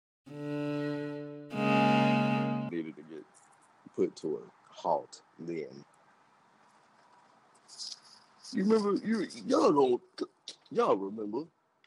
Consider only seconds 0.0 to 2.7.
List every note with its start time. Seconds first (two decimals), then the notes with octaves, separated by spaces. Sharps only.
0.31 D3
1.55 C#3 G#3 A#3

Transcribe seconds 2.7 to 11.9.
needed to get put to a halt. Then you remember? You y'all don't y'all remember?